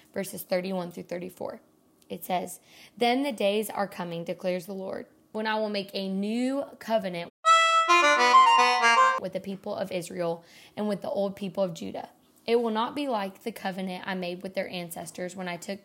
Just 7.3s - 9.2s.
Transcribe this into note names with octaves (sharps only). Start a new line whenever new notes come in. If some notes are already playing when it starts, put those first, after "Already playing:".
E5
F4
D4
B3
C6
A#5
B3
A#3
C5